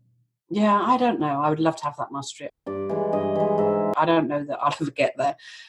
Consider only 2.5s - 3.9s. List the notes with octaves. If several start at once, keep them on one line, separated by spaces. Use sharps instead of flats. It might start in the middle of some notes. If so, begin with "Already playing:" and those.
G2 D5
E3 G#3
G2 D#5
E3 G#3
G#2 E5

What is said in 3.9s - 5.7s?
I don't know that I'll ever get there,